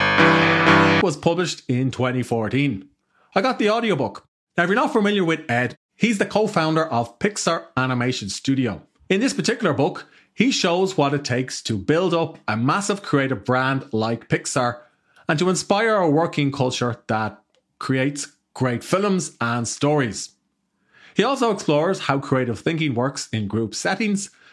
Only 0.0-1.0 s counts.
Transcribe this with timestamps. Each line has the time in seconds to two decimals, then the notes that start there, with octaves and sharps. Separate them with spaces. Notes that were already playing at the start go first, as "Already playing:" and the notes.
Already playing: G1
0.18 G2 E3
0.41 G1
0.66 G2 E3